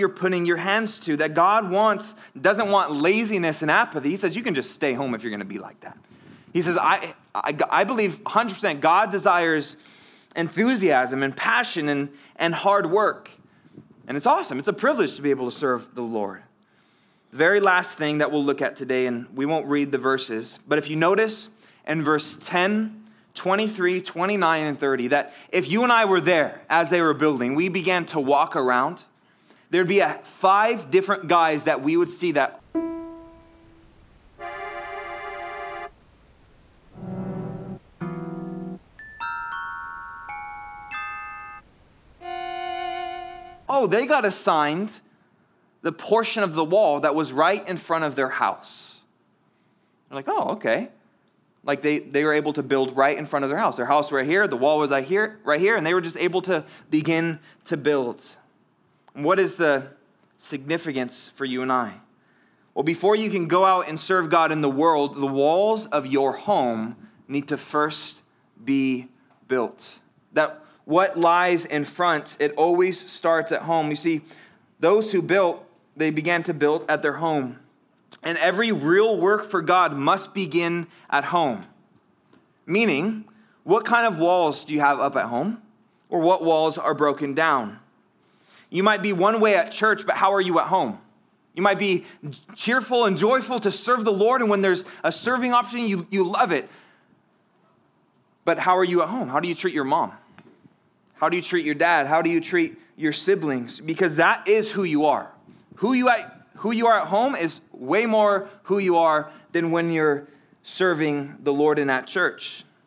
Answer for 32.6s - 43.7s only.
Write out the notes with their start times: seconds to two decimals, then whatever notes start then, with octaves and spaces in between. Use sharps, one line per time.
32.75 E4
34.40 F4 G4 G#4 D5 F5
36.93 G1 B2 E3 F#3 G3
38.00 E3 F#3 B3 F4
38.99 A6
39.20 A#5 E6 F6 G6
39.52 C#6 F#6
40.29 G#5 C#7
40.91 D#6 G6 A6 C7 E7
42.22 F4 F#5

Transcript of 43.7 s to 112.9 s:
oh, they got assigned the portion of the wall that was right in front of their house. They're like, oh, okay. Like they, they were able to build right in front of their house. Their house right here, the wall was right here, right here, and they were just able to begin to build. And what is the significance for you and I? Well, before you can go out and serve God in the world, the walls of your home need to first be built. That what lies in front, it always starts at home. You see, those who built they began to build at their home. And every real work for God must begin at home. Meaning, what kind of walls do you have up at home? Or what walls are broken down? You might be one way at church, but how are you at home? You might be cheerful and joyful to serve the Lord, and when there's a serving opportunity, you, you love it. But how are you at home? How do you treat your mom? How do you treat your dad? How do you treat your siblings? Because that is who you are. Who you, at, who you are at home is way more who you are than when you're serving the Lord in that church.